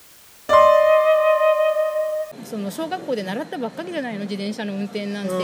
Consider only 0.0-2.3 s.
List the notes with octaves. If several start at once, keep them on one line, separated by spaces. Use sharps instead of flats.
D5 D#5 C6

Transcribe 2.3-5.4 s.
その小学校で習ったばっかりじゃないの自転車の運転なんてって。